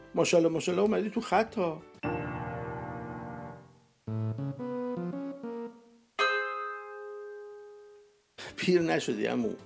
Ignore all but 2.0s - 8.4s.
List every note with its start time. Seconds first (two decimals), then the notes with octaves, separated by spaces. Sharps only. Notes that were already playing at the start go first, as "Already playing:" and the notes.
2.03 F1 D#2 A#2 D4 E7
4.07 A2
4.38 C#3
4.59 B3
4.97 F3
5.13 C#4
5.43 A#3
6.19 G#4 C5 E6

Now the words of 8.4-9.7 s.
پیر نشدی امو